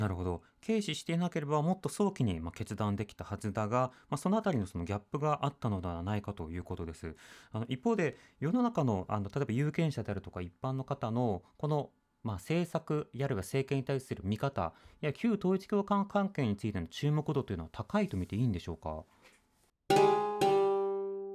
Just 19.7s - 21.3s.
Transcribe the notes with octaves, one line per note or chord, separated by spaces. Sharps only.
G3
G#3
G3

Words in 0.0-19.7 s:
なるほど。軽視していなければもっと早期にまあ決断できたはずだが、まあ、そのあたりのそのギャップがあったのではないかということです。あの一方で世の中のあの例えば有権者であるとか一般の方のこのまあ、政策やあるいは政権に対する見方や旧統一教会関係についての注目度というのは高いと見ていいんでしょうか？